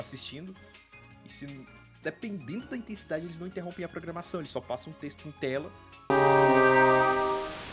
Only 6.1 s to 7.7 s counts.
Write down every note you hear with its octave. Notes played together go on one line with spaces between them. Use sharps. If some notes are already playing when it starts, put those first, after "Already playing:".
Already playing: C#3 D#4 G4
C3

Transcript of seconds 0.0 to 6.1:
assistindo e se dependendo da intensidade, eles não interrompem a programação, eles só passam um texto em tela